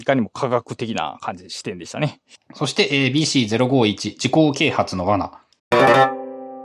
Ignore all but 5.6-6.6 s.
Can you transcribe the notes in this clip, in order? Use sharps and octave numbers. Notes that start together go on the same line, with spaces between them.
A#2
C3
A#2
C3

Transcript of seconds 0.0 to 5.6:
いかにも科学的な感じ、視点でしたね。そして、えー BC051 自己啓発の罠。